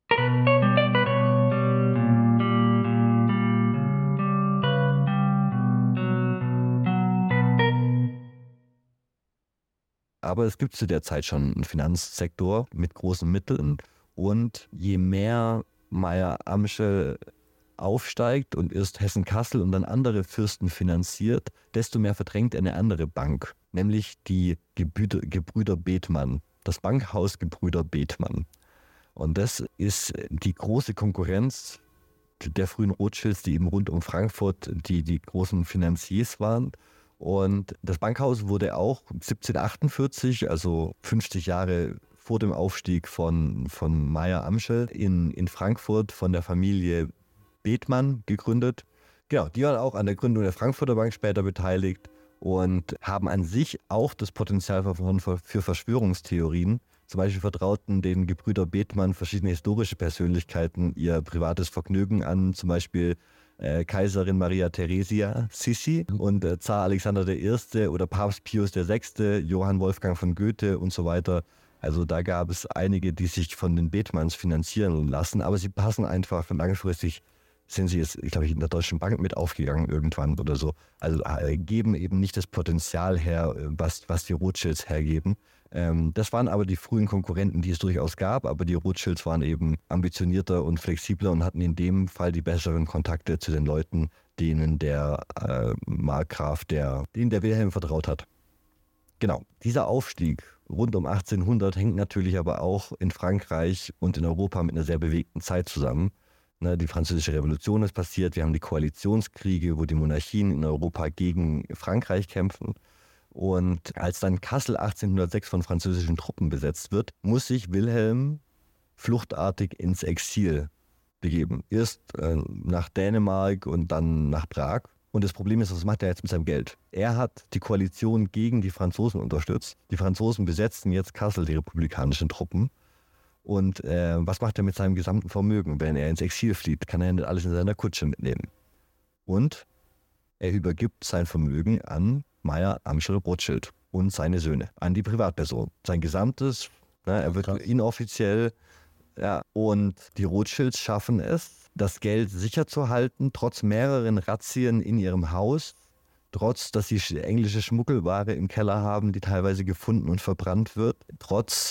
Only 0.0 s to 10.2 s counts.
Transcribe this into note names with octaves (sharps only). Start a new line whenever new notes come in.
A#4
B2 B4
C#5
G3
D5
B4
B2 C#5
G3
A#2
G3
A#2
G3
C#3
G3
C#3 B4
G3
B2
F#3
B2
F#3
B2 B4
A#4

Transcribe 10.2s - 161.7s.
Aber es gibt zu der Zeit schon einen Finanzsektor mit großen Mitteln. Und je mehr Meyer Amschel aufsteigt und erst Hessen-Kassel und dann andere Fürsten finanziert, desto mehr verdrängt er eine andere Bank, nämlich die Gebrüder, Gebrüder Bethmann, das Bankhaus Gebrüder Bethmann. Und das ist die große Konkurrenz der frühen Rothschilds, die eben rund um Frankfurt die, die großen Finanziers waren. Und das Bankhaus wurde auch 1748, also 50 Jahre vor dem Aufstieg von, von Meyer Amschel in, in Frankfurt von der Familie Bethmann gegründet. Genau, die waren auch an der Gründung der Frankfurter Bank später beteiligt und haben an sich auch das Potenzial für Verschwörungstheorien. Zum Beispiel vertrauten den Gebrüder Bethmann verschiedene historische Persönlichkeiten ihr privates Vergnügen an, zum Beispiel äh, Kaiserin Maria Theresia Sissi und äh, Zar Alexander I. oder Papst Pius VI., Johann Wolfgang von Goethe und so weiter. Also da gab es einige, die sich von den Bethmanns finanzieren lassen, aber sie passen einfach langfristig sind sie jetzt, glaube ich, in der Deutschen Bank mit aufgegangen irgendwann oder so. Also äh, geben eben nicht das Potenzial her, äh, was, was die Rothschilds hergeben. Ähm, das waren aber die frühen Konkurrenten, die es durchaus gab, aber die Rothschilds waren eben ambitionierter und flexibler und hatten in dem Fall die besseren Kontakte zu den Leuten, denen der äh, Markgraf, der, denen der Wilhelm vertraut hat. Genau, dieser Aufstieg rund um 1800 hängt natürlich aber auch in Frankreich und in Europa mit einer sehr bewegten Zeit zusammen. Ne, die französische Revolution ist passiert, wir haben die Koalitionskriege, wo die Monarchien in Europa gegen Frankreich kämpfen. Und als dann Kassel 1806 von französischen Truppen besetzt wird, muss sich Wilhelm fluchtartig ins Exil begeben. Erst äh, nach Dänemark und dann nach Prag. Und das Problem ist, was macht er jetzt mit seinem Geld? Er hat die Koalition gegen die Franzosen unterstützt. Die Franzosen besetzten jetzt Kassel, die republikanischen Truppen. Und äh, was macht er mit seinem gesamten Vermögen? Wenn er ins Exil flieht, kann er nicht alles in seiner Kutsche mitnehmen. Und er übergibt sein Vermögen an Meyer Amschel Rothschild und seine Söhne, an die Privatperson. Sein gesamtes, ne, er wird inoffiziell, ja, und die Rothschilds schaffen es, das Geld sicher zu halten, trotz mehreren Razzien in ihrem Haus trotz dass sie englische Schmuggelware im Keller haben, die teilweise gefunden und verbrannt wird, trotz